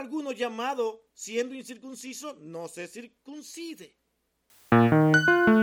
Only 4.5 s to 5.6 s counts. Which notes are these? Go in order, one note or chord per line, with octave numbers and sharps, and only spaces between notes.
A#2
D#3
F#6
F4
A3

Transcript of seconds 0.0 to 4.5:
alguno llamado siendo incircunciso? No se circuncide.